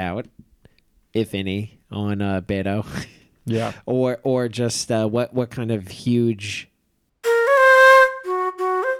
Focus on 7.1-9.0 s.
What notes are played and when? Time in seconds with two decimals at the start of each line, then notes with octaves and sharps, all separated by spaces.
7.25 A#4
7.47 C#5
7.57 C5
8.25 F#4
8.58 F#4
8.83 C5